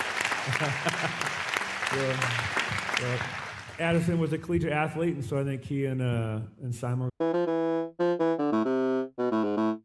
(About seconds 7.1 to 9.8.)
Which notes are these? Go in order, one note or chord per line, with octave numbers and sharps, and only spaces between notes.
E3
F3
E3
F3
E3
D3
A2
C3
B2
A2
G#2
A2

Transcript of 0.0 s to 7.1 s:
yeah. Addison was a collegiate athlete, and so I think he and, uh, and Simon are